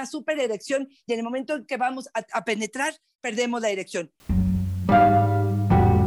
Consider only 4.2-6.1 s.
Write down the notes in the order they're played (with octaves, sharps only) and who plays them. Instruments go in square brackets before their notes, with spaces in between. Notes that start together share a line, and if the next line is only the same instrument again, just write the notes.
[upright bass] F#2 F#3
[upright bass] G#2 [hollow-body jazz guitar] G3 F5
[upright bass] F2 A2 [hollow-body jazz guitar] D3 G3 F#4